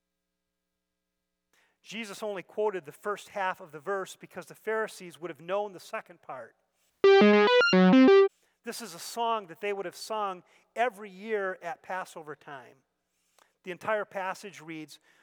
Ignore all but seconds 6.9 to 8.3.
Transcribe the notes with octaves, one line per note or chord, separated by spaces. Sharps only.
G4
G#3
G#3
B4
F6
F#3
C4
G4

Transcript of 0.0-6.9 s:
Jesus only quoted the first half of the verse because the Pharisees would have known the second part.